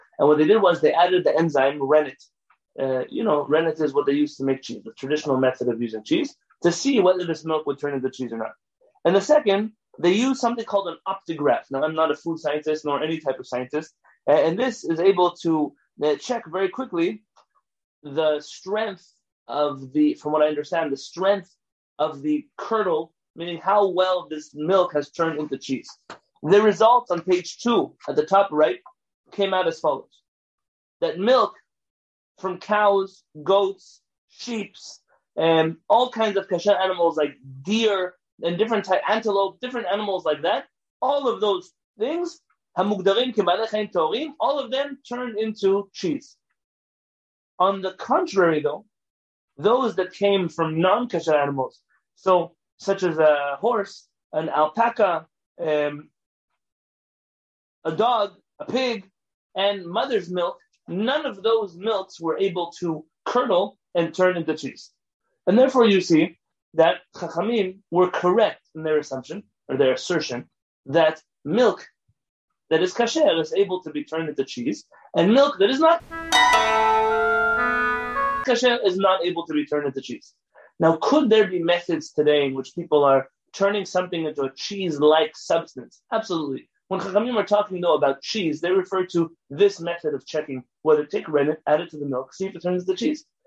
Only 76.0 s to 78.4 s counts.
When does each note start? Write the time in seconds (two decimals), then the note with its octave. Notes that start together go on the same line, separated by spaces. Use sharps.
76.11 E4
76.32 F#5 A#5 B5
76.53 A3 E6
77.10 F5
77.57 B3
78.15 C#5